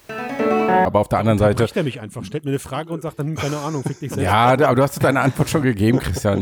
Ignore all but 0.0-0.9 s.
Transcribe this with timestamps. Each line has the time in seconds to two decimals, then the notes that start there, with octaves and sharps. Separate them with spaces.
0.09 A3
0.18 B3
0.29 C#4
0.39 A3 D4
0.51 F#4
0.59 E4
0.68 F#3